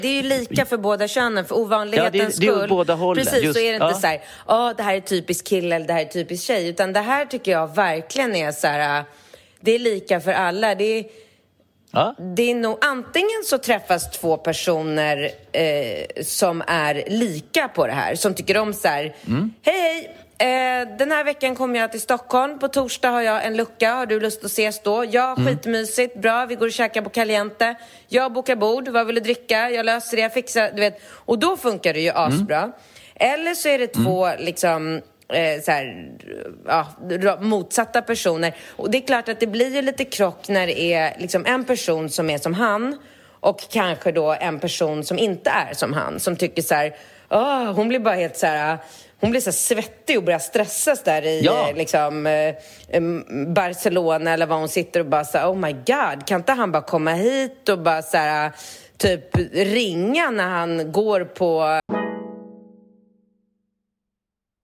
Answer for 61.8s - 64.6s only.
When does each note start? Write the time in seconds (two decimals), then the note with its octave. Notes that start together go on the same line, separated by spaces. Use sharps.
61.89 G3 A3 E4 G#4 B4 D#5